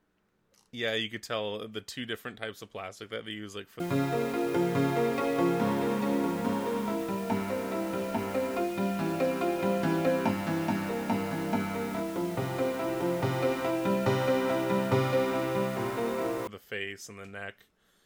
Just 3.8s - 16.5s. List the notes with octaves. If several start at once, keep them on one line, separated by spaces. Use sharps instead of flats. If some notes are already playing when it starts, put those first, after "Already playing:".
Already playing: F3 F4
C#3
A#3
F4
F3
C#3
A#3
C#4
F3
G#2
A#3
C#4
F3
G#2
A#3
E4
G3
G2
C4
E4
G3
G2
C4
F4
G3
E3
C4
F4
G3
E3
C4
G2
E3
G2
A#3
G2
E3
G2
A#3
E4
F3
C3
C4
E4
F3
C3
C4
E4
G3
C3
C4
E4
G3
C3
C4
E4
G3
A#2
A#3
E4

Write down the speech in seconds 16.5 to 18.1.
the face and the neck,